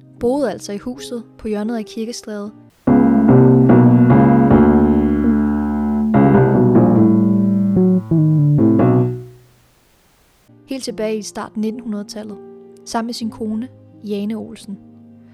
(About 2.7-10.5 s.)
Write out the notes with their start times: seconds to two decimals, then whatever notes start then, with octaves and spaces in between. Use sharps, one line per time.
2.87 C#2 C#3 B3
3.02 A#3
3.15 A3
3.28 C2 C3 A#3
3.69 B1 B2 A#3
4.10 C#2 C#3
4.50 D2 D3 A#3
5.24 A#3
5.32 A3
6.14 C#2 C#3 G#3
6.25 G3
6.33 C2 C3 G#3
6.47 G#3
6.54 B1 B2 G3
6.75 A#1 A#2
6.95 A2
7.76 F#3
8.11 E3
8.18 D#3
8.38 D3
8.58 A2 C3
8.79 B1 B2